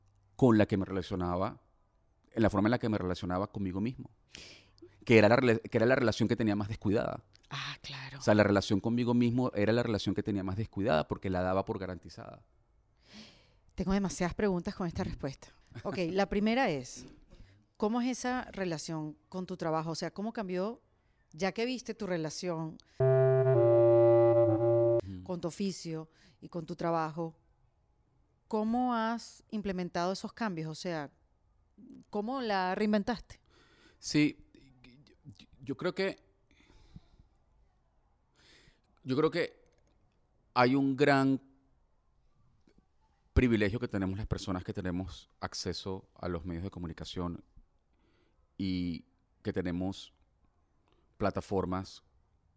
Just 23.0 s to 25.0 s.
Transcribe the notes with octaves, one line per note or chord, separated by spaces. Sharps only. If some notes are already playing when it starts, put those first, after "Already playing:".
Already playing: C3
C3
A#2
A#2
A2
A#2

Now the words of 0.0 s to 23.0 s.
con la que me relacionaba, en la forma en la que me relacionaba conmigo mismo, que era la, que era la relación que tenía más descuidada. Ah, claro. O sea, la relación conmigo mismo era la relación que tenía más descuidada porque la daba por garantizada. Tengo demasiadas preguntas con esta respuesta. Ok, la primera es, ¿cómo es esa relación con tu trabajo? O sea, ¿cómo cambió, ya que viste tu relación